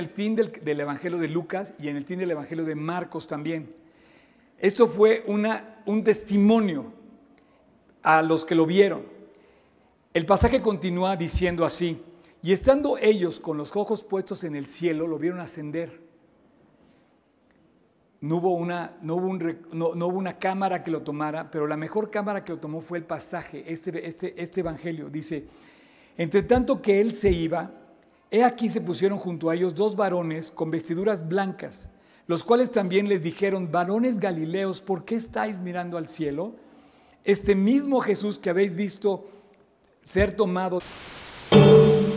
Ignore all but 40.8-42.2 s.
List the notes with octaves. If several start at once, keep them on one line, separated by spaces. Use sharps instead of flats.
D#2 D3 G3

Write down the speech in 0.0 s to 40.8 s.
el fin del, del, Evangelio de Lucas y en el fin del Evangelio de Marcos también. Esto fue una, un testimonio a los que lo vieron. El pasaje continúa diciendo así, y estando ellos con los ojos puestos en el cielo, lo vieron ascender no hubo, una, no, hubo no, hubo una cámara que lo tomara, pero la mejor cámara que lo tomó fue el pasaje, este, este, este evangelio. Dice, entre tanto que él se iba, he aquí se pusieron junto a ellos dos varones con vestiduras blancas, los cuales también les dijeron, varones galileos, ¿por qué estáis mirando al cielo? Este mismo Jesús que habéis visto ser tomado